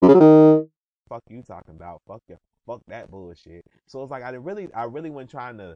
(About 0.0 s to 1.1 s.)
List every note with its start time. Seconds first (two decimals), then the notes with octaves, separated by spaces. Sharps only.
0.02 F#2
0.08 C#3
0.14 F#3
0.20 D#3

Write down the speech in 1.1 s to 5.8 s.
Fuck you talking about? Fuck you. Fuck that bullshit. So it's like I really, I really wasn't trying to